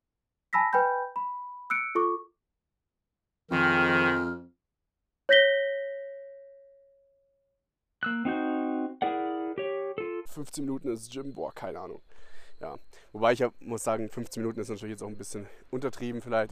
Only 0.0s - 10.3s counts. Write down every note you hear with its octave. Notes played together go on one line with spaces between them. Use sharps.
G#5 A5 B5 E6 A#6 B6
B4 G5 G#5 B5 G6
B5
E6 F#6 C#7 D7
F4 A4 C#6 D6
F2 D#3 F3 G#3 G5 F6
C#5 G6 A#6 B6 G7
A#3 E6 F#6
C4 D#4 F#4 G6
E4 G#4 A#4 D5 F#5
G4 C#5
F4 A4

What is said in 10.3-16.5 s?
15 Minuten ins Gym, boah, keine Ahnung. Ja, wobei ich ja muss sagen, 15 Minuten ist natürlich jetzt auch ein bisschen untertrieben vielleicht,